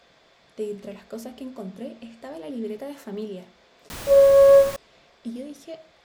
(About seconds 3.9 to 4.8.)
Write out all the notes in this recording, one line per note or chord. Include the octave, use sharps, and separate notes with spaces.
C#5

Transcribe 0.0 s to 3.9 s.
de entre las cosas que encontré estaba la libreta de familia.